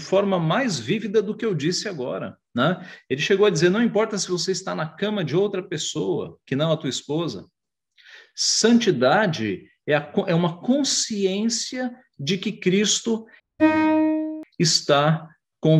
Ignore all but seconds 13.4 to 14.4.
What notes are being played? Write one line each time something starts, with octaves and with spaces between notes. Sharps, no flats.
D#4